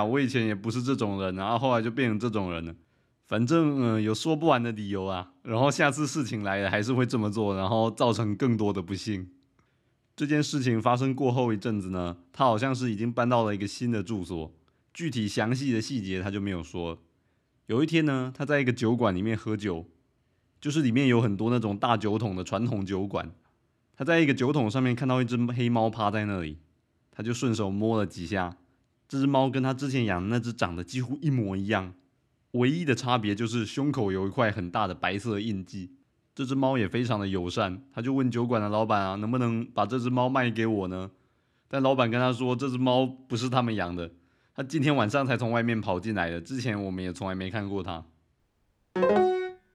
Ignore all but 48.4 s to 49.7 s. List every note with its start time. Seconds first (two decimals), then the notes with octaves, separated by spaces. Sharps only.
48.96 F#3
49.02 C5
49.09 G#3
49.16 F#4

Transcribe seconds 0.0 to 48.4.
我以前也不是这种人，然后后来就变成这种人了。反正嗯，有说不完的理由啊。然后下次事情来了，还是会这么做，然后造成更多的不幸。这件事情发生过后一阵子呢，他好像是已经搬到了一个新的住所，具体详细的细节他就没有说。有一天呢，他在一个酒馆里面喝酒，就是里面有很多那种大酒桶的传统酒馆。他在一个酒桶上面看到一只黑猫趴在那里，他就顺手摸了几下，这只猫跟他之前养的那只长得几乎一模一样，唯一的差别就是胸口有一块很大的白色印记。这只猫也非常的友善，他就问酒馆的老板啊，能不能把这只猫卖给我呢？但老板跟他说，这只猫不是他们养的，他今天晚上才从外面跑进来的，之前我们也从来没看过它。